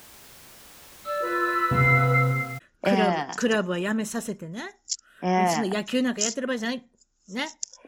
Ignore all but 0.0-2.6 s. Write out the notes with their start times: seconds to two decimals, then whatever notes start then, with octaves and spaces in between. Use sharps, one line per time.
1.06 D5 E6
1.22 F4 B4
1.71 C3 A#3 F5